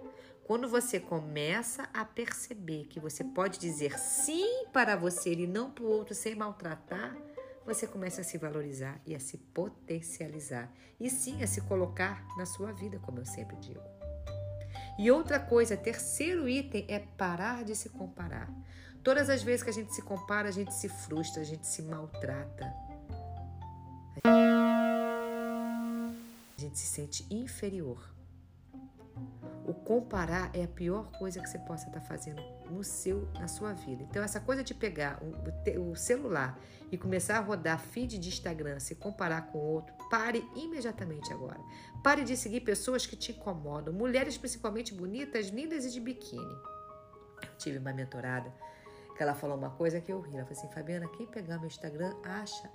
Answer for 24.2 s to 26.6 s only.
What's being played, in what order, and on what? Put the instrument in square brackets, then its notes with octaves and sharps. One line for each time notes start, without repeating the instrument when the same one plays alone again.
[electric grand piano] A#3 E5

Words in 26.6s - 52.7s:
gente se sente inferior. O comparar é a pior coisa que você possa estar fazendo no seu, na sua vida. Então, essa coisa de pegar o, o celular e começar a rodar feed de Instagram, se comparar com outro, pare imediatamente agora. Pare de seguir pessoas que te incomodam, mulheres principalmente bonitas, lindas e de biquíni. Eu tive uma mentorada que ela falou uma coisa que eu ri. Ela falou assim: Fabiana, quem pegar meu Instagram acha